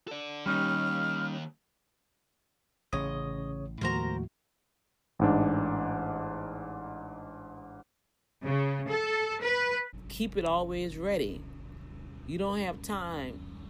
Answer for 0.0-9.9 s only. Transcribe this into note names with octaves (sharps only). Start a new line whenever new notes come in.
A4 D5
D#2 G3 C#4 D#4 F6
A1 C#3 C#5 D#5 D#6
D#2 A2 F3 G#3 F#4 A#4 C5 A#5
A1 G#2 D4
C#3
A4
B4